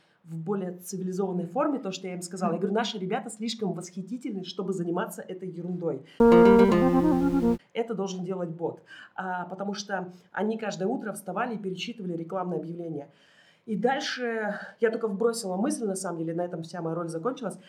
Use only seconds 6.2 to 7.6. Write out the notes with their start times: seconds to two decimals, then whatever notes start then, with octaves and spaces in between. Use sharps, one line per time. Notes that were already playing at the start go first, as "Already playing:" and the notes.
Already playing: A#3
6.32 F3
6.45 G3
6.59 G3
6.68 A#3
6.72 F3 G#3
6.82 C4
6.92 C4
7.02 D#4
7.12 C4
7.21 C#4
7.32 C#4
7.41 A#3